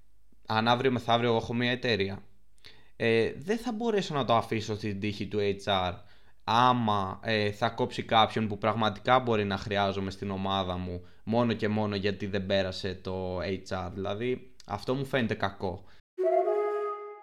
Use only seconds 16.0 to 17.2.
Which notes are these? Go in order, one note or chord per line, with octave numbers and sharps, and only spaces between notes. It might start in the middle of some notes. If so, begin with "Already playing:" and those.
F#4
E5
F5
F#4
G#4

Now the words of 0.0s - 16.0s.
αν αύριο μεθαύριο έχω μια εταιρεία ε, δεν θα μπορέσω να το αφήσω στην τύχη του HR άμα ε, θα κόψει κάποιον που πραγματικά μπορεί να χρειάζομαι στην ομάδα μου μόνο και μόνο γιατί δεν πέρασε το HR. Δηλαδή αυτό μου φαίνεται κακό.